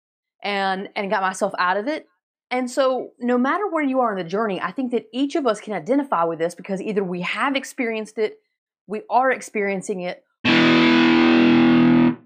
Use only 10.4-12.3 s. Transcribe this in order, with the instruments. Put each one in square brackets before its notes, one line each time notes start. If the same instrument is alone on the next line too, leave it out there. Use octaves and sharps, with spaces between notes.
[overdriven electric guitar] B2 E3